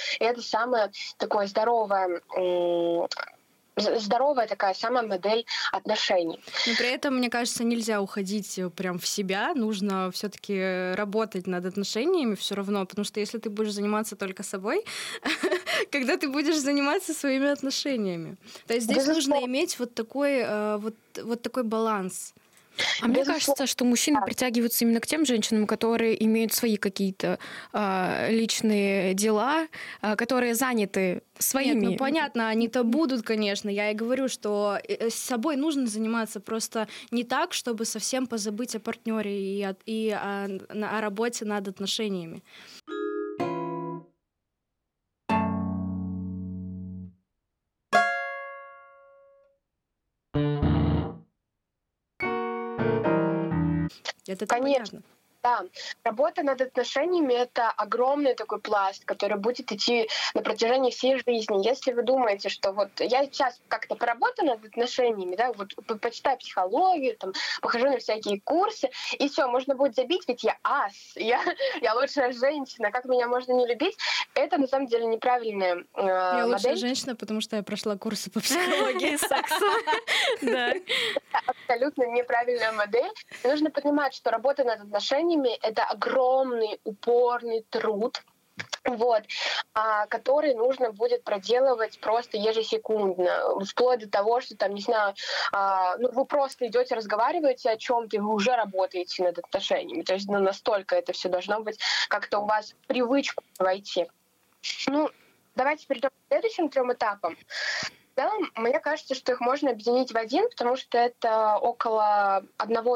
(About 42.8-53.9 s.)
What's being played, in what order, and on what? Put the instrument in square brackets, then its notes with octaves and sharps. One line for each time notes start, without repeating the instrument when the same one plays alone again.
[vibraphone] D#4 F4 G#4
[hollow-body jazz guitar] E3 C#4 F4 [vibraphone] B4 B5
[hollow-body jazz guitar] F#2 A3 A5
[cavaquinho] C#5 F5
[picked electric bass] D3
E2 A2 D3
[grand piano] A#3 F#4 C#7
G1 A#2 A3 A#3
E3 F#3 G3 A#4 C5 D#5
E2 G2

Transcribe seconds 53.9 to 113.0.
Это конечно. понятно. Да, работа над отношениями— это огромный такой пласт, который будет идти на протяжении всей жизни. Если вы думаете, что вот я сейчас как-то поработаю над отношениями, да, вот почитаю психологию, там, похожу на всякие курсы, и все, можно будет забить, ведь я ас, я, я лучшая женщина, как меня можно не любить, это на самом деле неправильная э, Я модель. лучшая женщина, потому что я прошла курсы по психологии и сексу. Абсолютно неправильная модель. Нужно понимать, что работа над отношениями— это огромный, упорный труд, вот, а, который нужно будет проделывать просто ежесекундно, вплоть до того, что там, не знаю, а, ну, вы просто идете, разговариваете о чем-то, вы уже работаете над отношениями. То есть ну, настолько это все должно быть как-то у вас привычку войти. Ну, давайте перейдем к следующим трем этапам. В целом, мне кажется, что их можно объединить в один, потому что это около одного